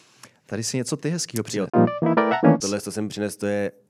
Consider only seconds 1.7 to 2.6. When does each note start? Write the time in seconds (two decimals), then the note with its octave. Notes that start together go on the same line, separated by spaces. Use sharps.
1.74 A#2 F3 G3 A#3 D#4 F4
1.87 D5
2.02 E3 A#3 D#4 E4
2.17 A3 E4 A#4 B4 D5 G5
2.31 E5 F#5 A5 A#5
2.43 D#3 E3 A3 A#3 C#4 D4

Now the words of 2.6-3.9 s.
tohle, co jsem přines, to je